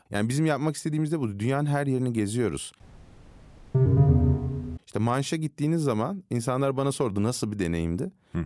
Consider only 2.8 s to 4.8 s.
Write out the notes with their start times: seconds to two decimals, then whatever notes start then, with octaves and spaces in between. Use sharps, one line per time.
3.74 C3
3.86 F#2
3.97 C#3
4.08 E2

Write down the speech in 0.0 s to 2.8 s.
Yani bizim yapmak istediğimiz de bu. Dünyanın her yerini geziyoruz.